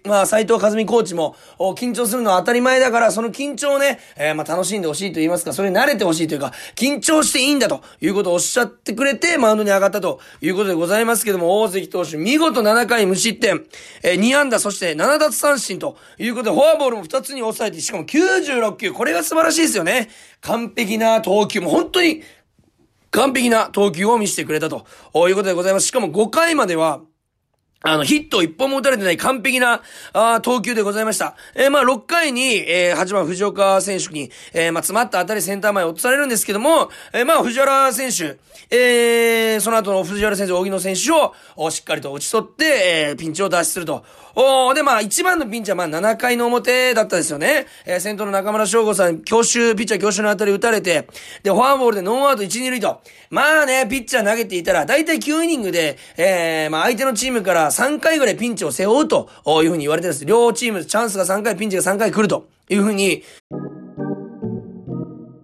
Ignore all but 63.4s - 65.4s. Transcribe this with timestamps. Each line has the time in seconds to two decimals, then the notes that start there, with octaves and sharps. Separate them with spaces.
63.51 D3 F#3 B3 D#4 G#4
63.97 D3 G3 A#3 D4 G4
64.42 A#2 F#3 A3
64.87 C3 F3 A#3 D#4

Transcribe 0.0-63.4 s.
まあ、斎藤和美コーチも、緊張するのは当たり前だから、その緊張をね、えー、まあ、楽しんでほしいと言いますか、それに慣れてほしいというか、緊張していいんだということをおっしゃってくれて、マウンドに上がったということでございますけども、大関投手、見事7回無失点、えー、2安打、そして7奪三振ということで、フォアボールも2つに抑えて、しかも96球、これが素晴らしいですよね。完璧な投球も本当に、完璧な投球を見せてくれたということでございます。しかも5回までは、あの、ヒット一本も打たれてない完璧な、あ投球でございました。えー、まあ、6回に、えー、8番藤岡選手に、えー、まあ、詰まった当たりセンター前落とされるんですけども、えー、まあ、藤原選手、えー、その後の藤原選手、荻野選手を、しっかりと打ち取って、えー、ピンチを脱出すると。おで、まあ、一番のピンチは、まあ、7回の表だったですよね。えー、先頭の中村翔吾さん、強襲、ピッチャー強襲の当たり打たれて、で、フォアボールでノーアウト1、2塁と。まあね、ピッチャー投げていたら、だいたい9イニングで、えー、まあ、相手のチームから3回ぐらいピンチを背負うと いうふうに言われてるんです。両チーム、チャンスが3回、ピンチが3回来るというふうに